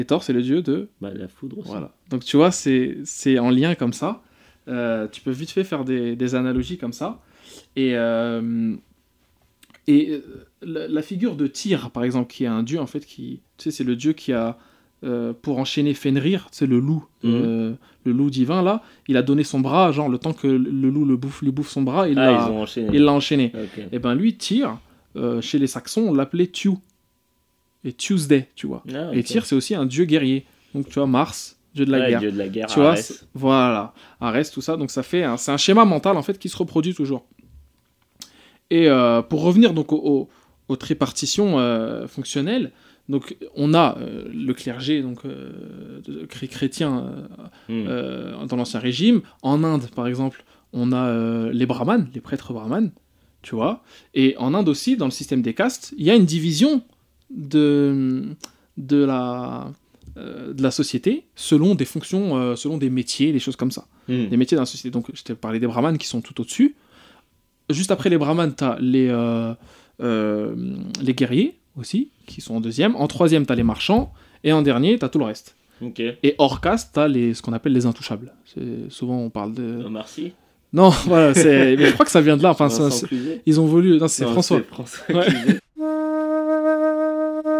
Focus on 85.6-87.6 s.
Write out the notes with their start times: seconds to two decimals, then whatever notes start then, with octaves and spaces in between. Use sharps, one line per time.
85.77 D#4
87.44 D#4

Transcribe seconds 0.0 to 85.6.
Et Thor, c'est le dieu de. Bah, la foudre aussi. Voilà. Donc tu vois, c'est en lien comme ça. Euh, tu peux vite fait faire des, des analogies comme ça. Et, euh, et euh, la, la figure de Tyr, par exemple, qui est un dieu, en fait, qui, tu sais, c'est le dieu qui a, euh, pour enchaîner Fenrir, c'est le loup, Mhm. le loup divin, là, il a donné son bras, genre, le temps que le loup le bouffe, lui bouffe son bras, il Ah, l'a enchaîné. il l'a enchaîné. Et ben lui, Tyr, chez les Saxons, on l'appelait Tew. Et Tuesday, tu vois. Ah, Et. Tyr, c'est aussi un dieu guerrier. Donc tu vois, Mars, dieu de la Ouais, guerre. dieu de la guerre. Tu vois, Arès. voilà, Arès, tout ça. Donc ça fait, un- c'est un schéma mental en fait qui se reproduit toujours. Et euh, pour revenir donc au- au- aux tripartitions euh, fonctionnelles, donc on a euh, le clergé donc de- chré- chrétien Hmm. dans l'ancien régime. En Inde, par exemple, on a les brahmanes, les prêtres brahmanes, tu vois. Et en Inde aussi, dans le système des castes, il y a une division de, de, la, euh, de la société selon des fonctions, euh, selon des métiers, des choses comme ça. Hmm. Des métiers dans la société. Donc, je t'ai parlé des brahmanes qui sont tout au-dessus. Juste après les brahmanes, tu as les, euh, les guerriers aussi, qui sont en deuxième. En troisième, tu as les marchands. Et en dernier, tu as tout le reste. Et hors caste, t'as les, ce qu'on appelle les intouchables. C'est- Souvent, on parle de. Omar Sy Non, voilà, c'est. Mais je crois que ça vient de là. Enfin, ça- ils ont voulu. Non, c'est François. Ouais.